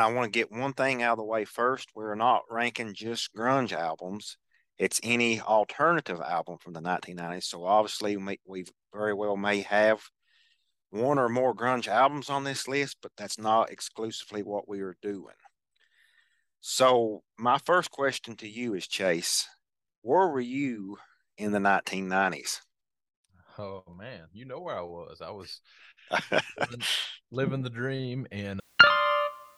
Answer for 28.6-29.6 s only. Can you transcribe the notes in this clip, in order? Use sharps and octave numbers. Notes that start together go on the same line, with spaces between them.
D5 C6 D#6 F6